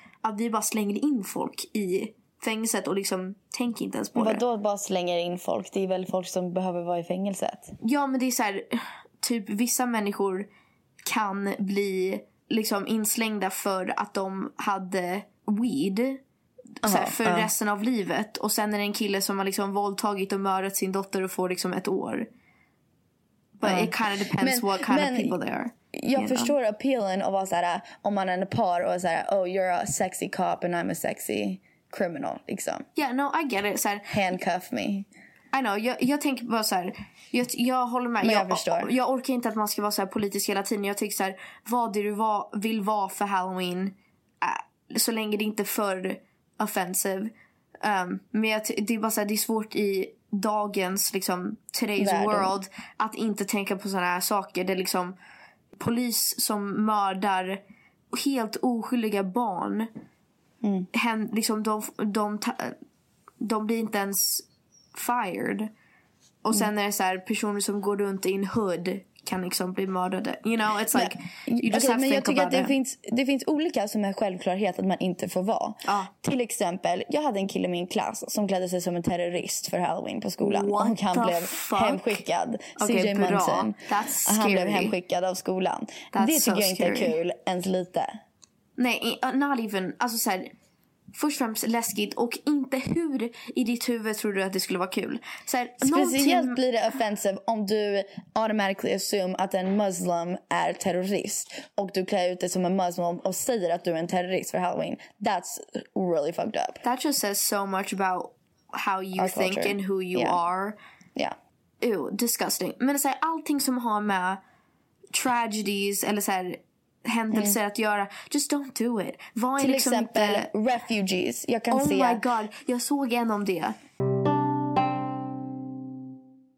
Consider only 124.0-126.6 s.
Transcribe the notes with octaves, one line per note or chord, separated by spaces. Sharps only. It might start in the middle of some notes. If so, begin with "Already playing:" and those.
Already playing: C3 G3
D4
C4